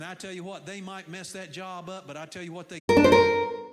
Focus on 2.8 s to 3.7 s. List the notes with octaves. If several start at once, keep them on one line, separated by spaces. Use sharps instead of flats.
A#4
D4
C5
A#4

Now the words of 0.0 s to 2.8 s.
I tell you what, they might mess that job up, but I tell you what they